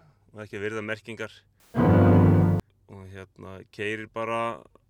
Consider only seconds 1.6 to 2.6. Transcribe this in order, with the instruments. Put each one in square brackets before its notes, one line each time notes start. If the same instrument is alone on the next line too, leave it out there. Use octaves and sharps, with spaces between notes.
[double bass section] G1 F2 D3 D#3 F3 B3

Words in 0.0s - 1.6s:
og ekki virða merkingar.